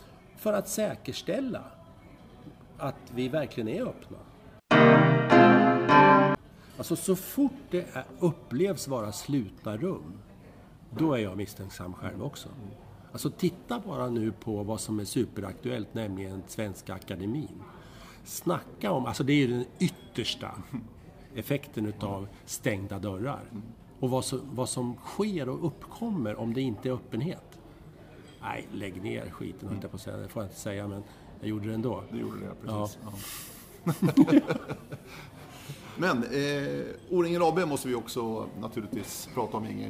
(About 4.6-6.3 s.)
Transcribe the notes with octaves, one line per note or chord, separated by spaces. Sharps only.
C3 D#3 G3 A#3
B2 G#3 C4 F4
D3 G3 C4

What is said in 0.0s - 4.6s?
För att säkerställa att vi verkligen är öppna.